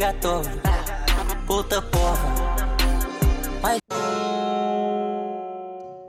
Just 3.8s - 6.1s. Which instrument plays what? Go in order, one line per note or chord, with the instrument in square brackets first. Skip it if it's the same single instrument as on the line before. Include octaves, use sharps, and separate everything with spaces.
[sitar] F#3 [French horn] G#3 [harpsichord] F4 A4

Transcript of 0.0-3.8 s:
готов, будто повар Мой